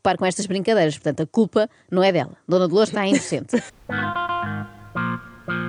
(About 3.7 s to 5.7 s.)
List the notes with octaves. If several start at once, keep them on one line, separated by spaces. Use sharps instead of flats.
G#2 D#3 B3
F#4
F4
F4
F4
G#2 D#3
A#2 F3
A#2 F3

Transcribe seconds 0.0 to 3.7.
pare com estas brincadeiras. Portanto, a culpa não é dela. Dona Dolores está inocente.